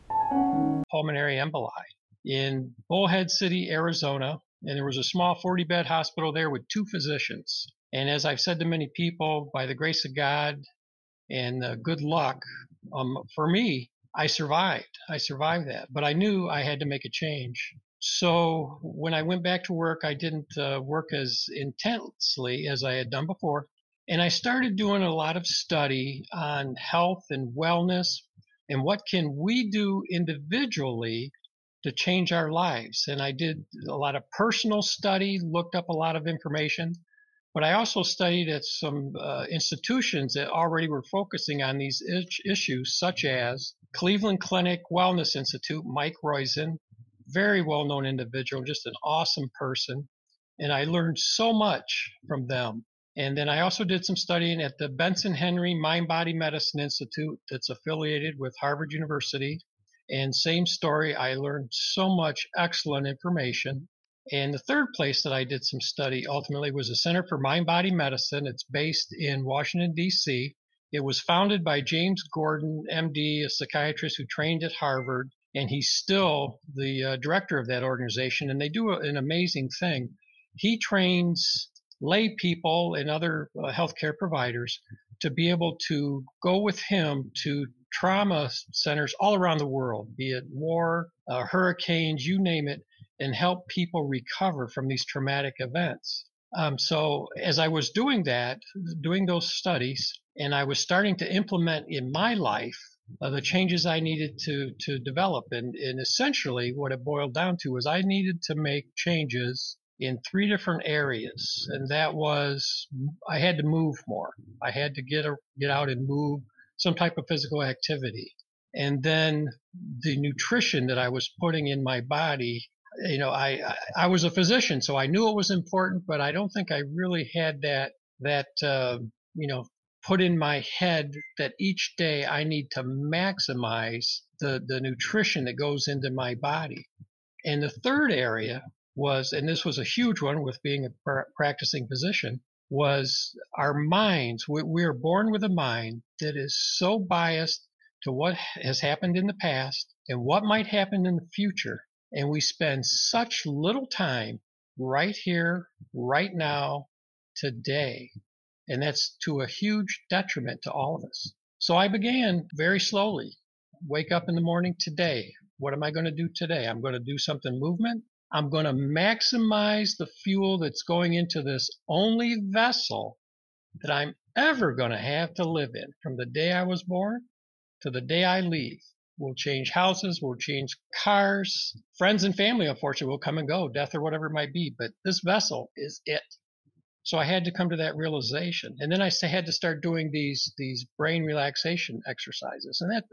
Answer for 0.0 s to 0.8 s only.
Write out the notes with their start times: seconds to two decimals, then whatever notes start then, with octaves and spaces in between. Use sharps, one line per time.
0.10 A5
0.20 G#5
0.31 C#4 F#5
0.53 D#3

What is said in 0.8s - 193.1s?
pulmonary emboli in Bullhead City, Arizona. And there was a small 40 bed hospital there with two physicians. And as I've said to many people, by the grace of God and uh, good luck, um, for me, I survived. I survived that. But I knew I had to make a change. So when I went back to work, I didn't uh, work as intensely as I had done before. And I started doing a lot of study on health and wellness and what can we do individually to change our lives. And I did a lot of personal study, looked up a lot of information, but I also studied at some uh, institutions that already were focusing on these issues, such as Cleveland Clinic Wellness Institute, Mike Roizen, very well known individual, just an awesome person. And I learned so much from them. And then I also did some studying at the Benson Henry Mind Body Medicine Institute that's affiliated with Harvard University. And same story, I learned so much excellent information. And the third place that I did some study ultimately was the Center for Mind Body Medicine. It's based in Washington, D.C. It was founded by James Gordon, MD, a psychiatrist who trained at Harvard, and he's still the uh, director of that organization. And they do a, an amazing thing. He trains lay people and other uh, healthcare providers to be able to go with him to trauma centers all around the world, be it war, uh, hurricanes, you name it, and help people recover from these traumatic events. Um, so as I was doing that, doing those studies, and I was starting to implement in my life uh, the changes I needed to to develop, and, and essentially what it boiled down to was I needed to make changes in three different areas, and that was I had to move more. I had to get a, get out and move some type of physical activity, and then the nutrition that I was putting in my body. You know, I I was a physician, so I knew it was important, but I don't think I really had that that uh, you know put in my head that each day I need to maximize the the nutrition that goes into my body. And the third area was, and this was a huge one with being a practicing physician, was our minds. We, we are born with a mind that is so biased to what has happened in the past and what might happen in the future. And we spend such little time right here, right now, today. And that's to a huge detriment to all of us. So I began very slowly. Wake up in the morning today. What am I going to do today? I'm going to do something movement. I'm going to maximize the fuel that's going into this only vessel that I'm ever going to have to live in from the day I was born to the day I leave. We'll change houses, we'll change cars, friends and family, unfortunately, will come and go, death or whatever it might be, but this vessel is it. So I had to come to that realization. And then I had to start doing these, these brain relaxation exercises. And that,